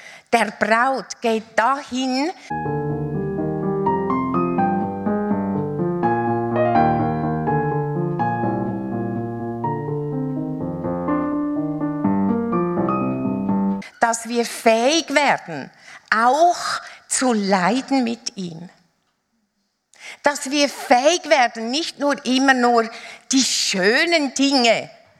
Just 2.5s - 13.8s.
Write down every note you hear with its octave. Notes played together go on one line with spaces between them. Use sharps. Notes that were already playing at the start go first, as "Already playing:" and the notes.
Already playing: D#2 G#5
D3
D#2
G3
D#3
G3
F2 A#5
C3 C6
F3 D#6
G2 G5
G2
G#3
G2
D3
F3
A#2 G#5
A#2
A#2 D#5
F5
D#2 G5
D#2
D#2
D3 G#5
D3
F3
A#2 G#5
C2
C2
A#2
A#2
A#2
D3 A#5
D3
C4
D#3
F2
F2
D4 C6
D4
D#3
D4
G2
A#3
F3 D6
C2
D#6
C3
G2
G2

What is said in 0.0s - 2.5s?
der Braut geht dahin,